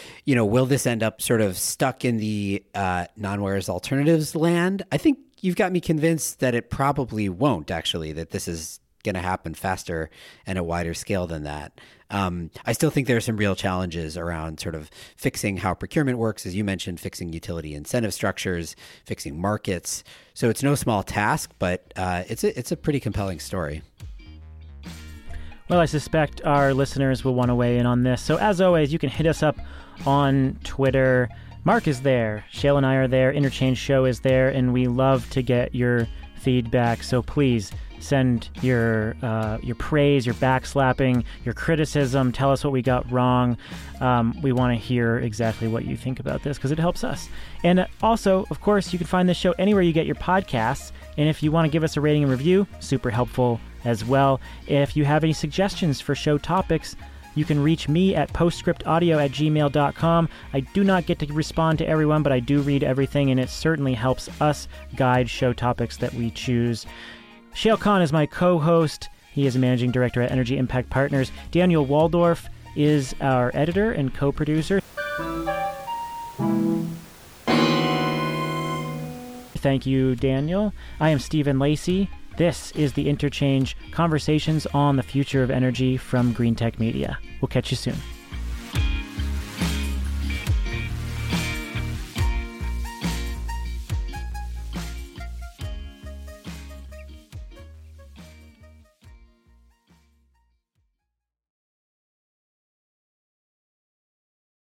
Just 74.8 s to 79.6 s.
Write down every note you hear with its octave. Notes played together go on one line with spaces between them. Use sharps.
D5 D6 F#6 G6
G#1 E3 E4 C#5 D6 E6
C#5 D5 G5 D6
A#5
C3 E3 G#3 A#3 E4
D#2 E3 A#3 B3 D4 F#4 C6